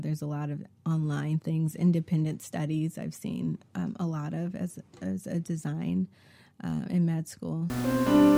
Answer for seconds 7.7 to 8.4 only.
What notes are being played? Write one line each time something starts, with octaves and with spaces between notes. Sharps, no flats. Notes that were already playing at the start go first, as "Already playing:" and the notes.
Already playing: B2
C4
G3 D4